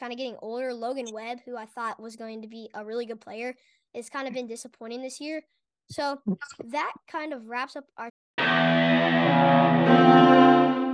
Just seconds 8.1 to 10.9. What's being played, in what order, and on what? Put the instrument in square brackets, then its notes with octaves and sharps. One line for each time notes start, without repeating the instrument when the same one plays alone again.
[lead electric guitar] B1 E2
[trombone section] C#3
[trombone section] D3 F4 [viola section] C4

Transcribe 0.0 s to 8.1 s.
kind of getting older. Logan Webb, who I thought was going to be a really good player, is kind of been disappointing this year. So that kind of wraps up our